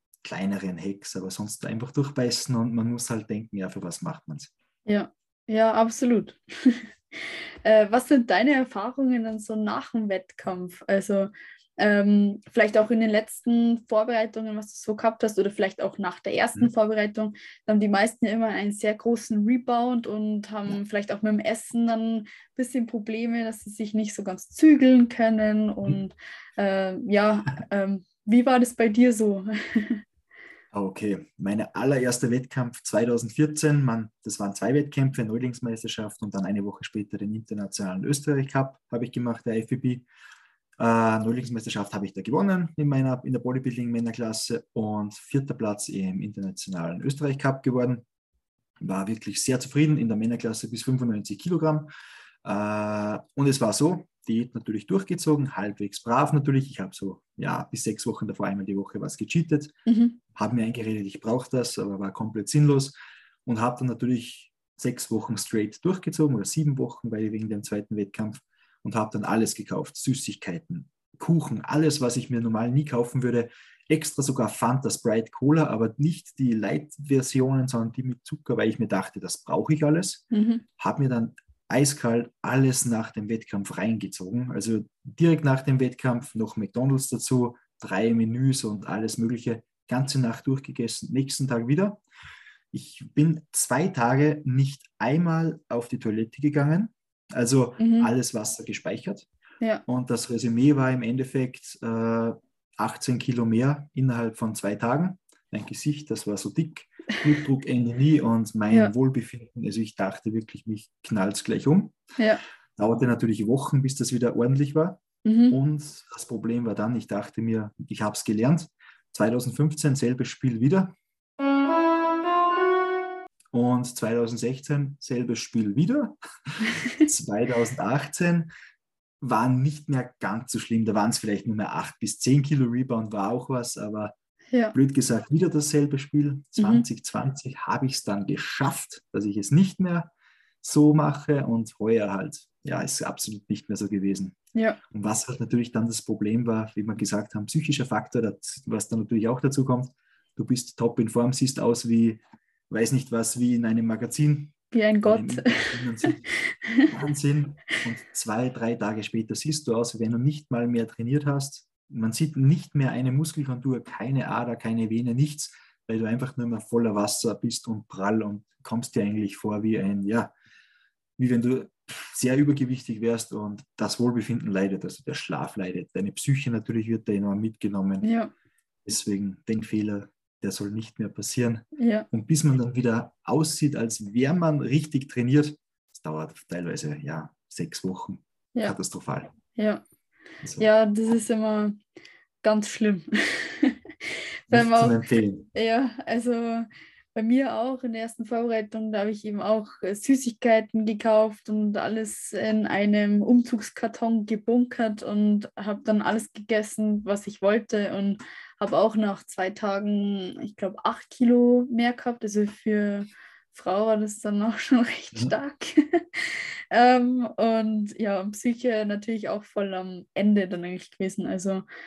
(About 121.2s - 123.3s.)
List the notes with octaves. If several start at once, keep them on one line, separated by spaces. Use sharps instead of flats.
C#4
E4
F4
F#4